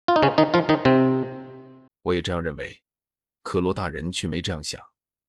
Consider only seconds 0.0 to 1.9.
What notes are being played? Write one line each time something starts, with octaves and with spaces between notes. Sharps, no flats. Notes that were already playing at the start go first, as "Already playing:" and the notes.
F4
D#4
C#3 C#4
D#3 D#4
F3 F4
D#3 D#4
C3 C4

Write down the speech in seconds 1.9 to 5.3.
我也这样认为。可罗大人却没这样想，